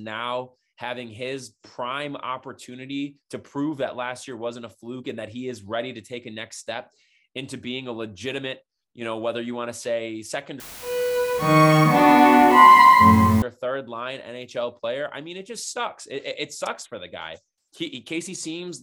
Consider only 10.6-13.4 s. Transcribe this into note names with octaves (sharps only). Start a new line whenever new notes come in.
B4
D#3 C#6
B3 D4 F#4
B5 C6
F#2 A2